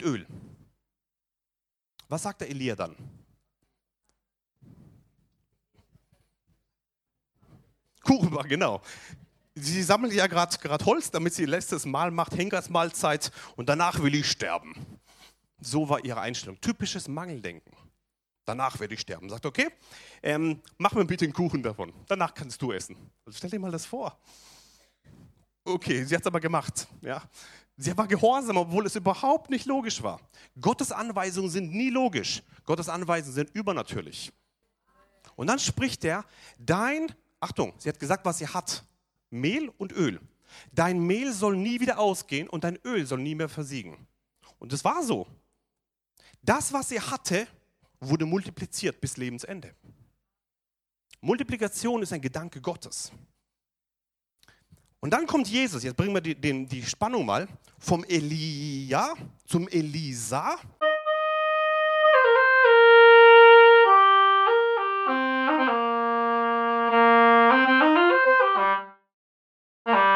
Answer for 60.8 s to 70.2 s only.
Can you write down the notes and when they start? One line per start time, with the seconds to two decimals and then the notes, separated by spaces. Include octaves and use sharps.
60.82 D#5
61.06 D#5
62.04 D#5
62.14 C5
62.24 A#4
62.35 C5
62.65 A#4
63.86 G4
64.47 A#4
64.77 G4
65.07 C4
65.48 D#4
65.58 C4
65.68 A#3
66.90 A#3
67.51 C4
67.66 C4
67.81 D#4
67.96 F4
68.11 C5
68.26 C5
68.41 G4
68.57 G3
69.87 A#3
69.93 G3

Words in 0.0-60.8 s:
Öl. Was sagt der Elia dann? Kuchenbach, genau. Sie sammeln ja gerade Holz, damit sie letztes Mal macht, Henkersmahlzeit und danach will ich sterben. So war ihre Einstellung. Typisches Mangeldenken. Danach werde ich sterben. Sagt, okay, ähm, mach mir bitte einen Kuchen davon. Danach kannst du essen. Also stell dir mal das vor. Okay, sie hat es aber gemacht. Ja. Sie war gehorsam, obwohl es überhaupt nicht logisch war. Gottes Anweisungen sind nie logisch. Gottes Anweisungen sind übernatürlich. Und dann spricht er, dein, Achtung, sie hat gesagt, was sie hat. Mehl und Öl. Dein Mehl soll nie wieder ausgehen und dein Öl soll nie mehr versiegen. Und es war so. Das, was sie hatte, wurde multipliziert bis Lebensende. Multiplikation ist ein Gedanke Gottes. Und dann kommt Jesus, jetzt bringen wir die, den, die Spannung mal, vom Elia zum Elisa